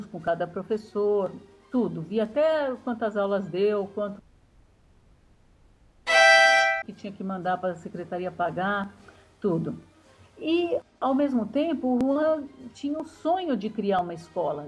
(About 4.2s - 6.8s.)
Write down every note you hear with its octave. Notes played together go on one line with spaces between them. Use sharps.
E5 G5